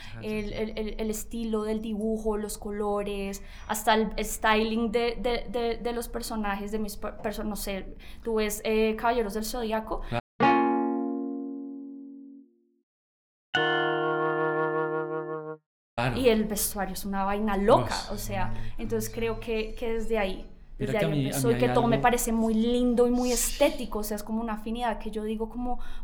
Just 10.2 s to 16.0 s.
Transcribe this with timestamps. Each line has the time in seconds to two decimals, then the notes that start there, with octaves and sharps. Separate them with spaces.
10.40 A#3 C#4 F4
13.55 D#3 F4 F#5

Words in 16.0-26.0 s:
y el vestuario es una vaina loca, o sea, entonces creo que, que desde ahí desde que ahí empezó y que todo me parece muy lindo y muy estético, o sea, es como una afinidad que yo digo como,